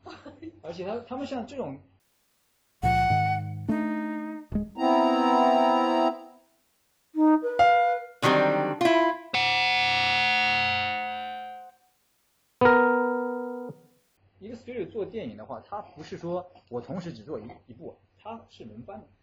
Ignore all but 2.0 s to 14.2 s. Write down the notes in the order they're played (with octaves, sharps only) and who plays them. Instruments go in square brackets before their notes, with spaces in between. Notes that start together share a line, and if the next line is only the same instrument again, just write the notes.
[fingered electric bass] C#2 A#2 F3 [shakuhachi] F#5
[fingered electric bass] G#2 D#3
[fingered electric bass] A3 D4 [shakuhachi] D#4
[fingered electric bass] D1 G#3
[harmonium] B3 C4 E4 A#5
[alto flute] D#4
B4
[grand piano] F5
[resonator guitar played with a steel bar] D3 D#3 F#3 G3 C4
E4 F4
[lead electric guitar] C5 F#5
[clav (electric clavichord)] B3 A#4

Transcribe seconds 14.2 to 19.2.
一个 studio 做电影的话，他不是说我同时只做一一部，他是轮番的，